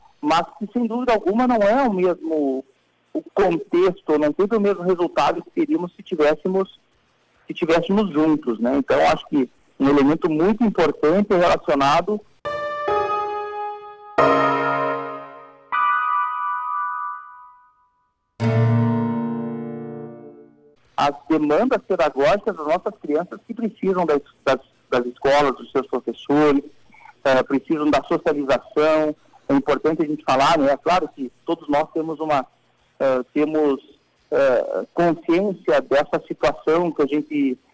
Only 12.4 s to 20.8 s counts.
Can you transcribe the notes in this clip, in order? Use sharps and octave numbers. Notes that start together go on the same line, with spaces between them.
D5
G#4 D#6
C#3 A#4 D#5 C6 E6
B5 D6 D#6 F#6
A#2 D3 A3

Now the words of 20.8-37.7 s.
às demandas pedagógicas das nossas crianças que precisam das, das, das escolas, dos seus professores, uh, precisam da socialização, é importante a gente falar, né? É claro que todos nós temos uma uh, temos uh, consciência dessa situação que a gente